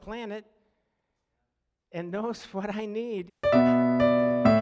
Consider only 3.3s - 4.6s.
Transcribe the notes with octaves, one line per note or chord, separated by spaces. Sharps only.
D5
B2 B3 E5
D5
A2 E5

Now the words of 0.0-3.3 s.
planet and knows what I need